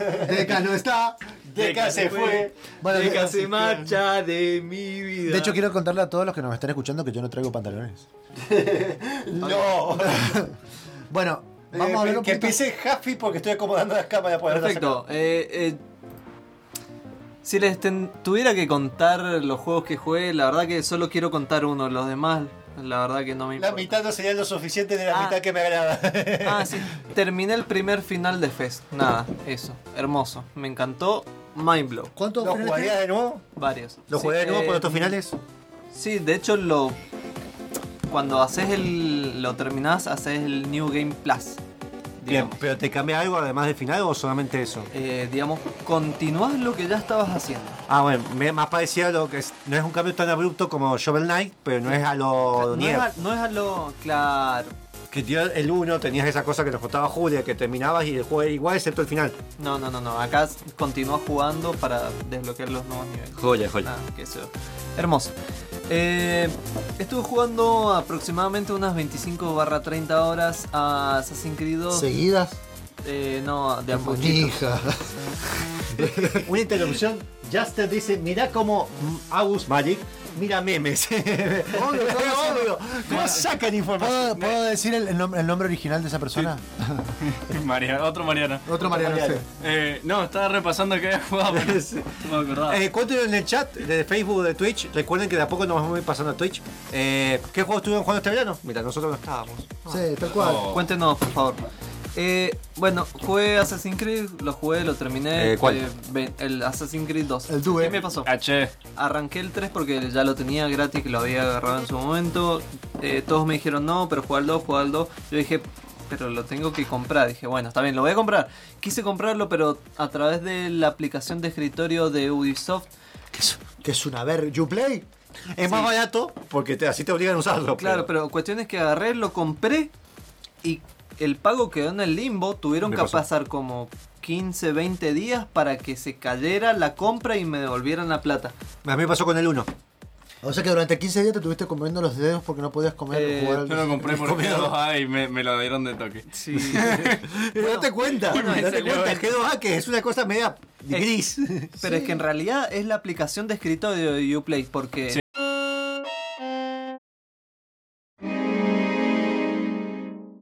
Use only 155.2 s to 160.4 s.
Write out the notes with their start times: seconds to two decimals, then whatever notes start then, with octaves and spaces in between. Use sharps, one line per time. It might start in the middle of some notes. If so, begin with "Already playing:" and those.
155.35 C#4 F6
156.05 E5 A#5
156.39 C4
158.24 G3 A3 C4 D#4 G#4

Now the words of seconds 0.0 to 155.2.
Deca no está. Deca se fue. Bueno, Deca de, se marcha de mi vida. de hecho, quiero contarle a todos los que nos están escuchando que yo no traigo pantalones. No. Bueno, Eh, vamos a hablar un que poquito. empiece Happy porque estoy acomodando las cámaras por Perfecto. Eh, eh, si les ten- tuviera que contar los juegos que jugué, la verdad que solo quiero contar uno. Los demás, la verdad que no me La importa. mitad no sería lo suficiente de la Ah. mitad que me agrada. Ah, sí. Terminé el primer final de Fest. Nada, eso. Hermoso. Me encantó. Mind blow. ¿Cuántos ¿Lo finales jugarías de nuevo? Varios. ¿Lo Sí, jugarías de nuevo eh, por estos finales? Sí, de hecho lo. Cuando haces el. lo terminás, haces el New Game Plus. Bien, pero ¿te cambia algo además del final o solamente eso? Eh, digamos, continúas lo que ya estabas haciendo. Ah, bueno, me, más parecía a lo que es, no es un cambio tan abrupto como Shovel Knight, pero no es a lo No es, a, no es a lo. Claro. Que el 1 tenías esa cosa que nos contaba Julia, que terminabas y el juego era igual excepto el final. No, no, no, no. Acá continúas jugando para desbloquear los nuevos niveles. Joya, joya. Que eso. Hermoso. Eh, estuve jugando aproximadamente unas 25 barra 30 horas a Assassin's Creed 2. ¿Seguidas? Eh, no, de a poquito. Hija. Una interrupción. Justin dice, mirá cómo mm, Agus Magic mira memes. Obvio, obvio. ¿Cómo sacan información? ¿Puedo, puedo decir el, el nombre, el nombre original de esa persona? Mariana, otro Mariana. Otro Mariano. Mariano. sí. Eh, no, estaba repasando que había jugado. pero Sí. No me acordaba. Eh, cuéntenos en el chat de Facebook de Twitch. Recuerden que de a poco nos vamos a ir pasando a Twitch. Eh, ¿Qué juegos estuvieron jugando este verano? Mira, nosotros no estábamos. Sí, tal cual. Oh. Cuéntenos, por favor. Eh, bueno, jugué Assassin's Creed, lo jugué, lo terminé. Eh, ¿cuál? ve- el Assassin's Creed 2. El Due. ¿Qué me pasó? H. Arranqué el 3 porque ya lo tenía gratis, que lo había agarrado en su momento. Eh, todos me dijeron no, pero juega al 2, juega al 2. Yo dije, pero lo tengo que comprar. Dije, bueno, está bien, lo voy a comprar. Quise comprarlo, pero a través de la aplicación de escritorio de Ubisoft. Que es, que es una ver. ¿You play? Es más barato porque te- así te obligan a usarlo. Claro, pero cuestión es que agarré, lo compré y el pago quedó en el limbo. Tuvieron Me que pasó. pasar como 15, 20 días para que se cayera la compra y me devolvieran la plata. A mí me pasó con el 1. O sea que durante 15 días te estuviste comiendo los dedos porque no podías comer Eh, jugar al- Yo lo compré por G2A y me, me lo dieron de toque. Sí. Pero date cuenta, bueno, date cuenta, el G2A que es una cosa media gris. Pero es que en realidad es la aplicación de escritorio de Uplay, porque Sí.